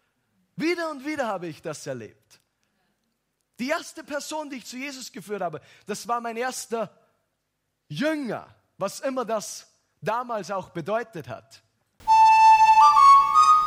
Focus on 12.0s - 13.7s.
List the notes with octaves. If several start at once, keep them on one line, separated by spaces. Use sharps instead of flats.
A5
D6
D6
C#6
D#6